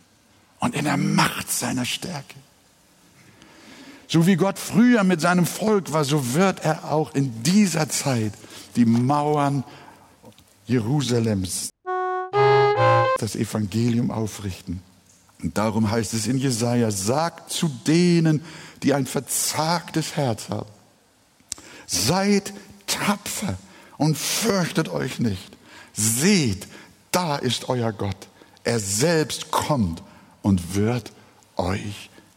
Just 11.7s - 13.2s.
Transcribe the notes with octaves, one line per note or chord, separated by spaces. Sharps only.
F#4
C3 G#4
A#2 C5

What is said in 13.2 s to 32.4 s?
das Evangelium aufrichten. Und darum heißt es in Jesaja, sagt zu denen, die ein verzagtes Herz haben, seid tapfer und fürchtet euch nicht. Seht, da ist euer Gott. Er selbst kommt und wird euch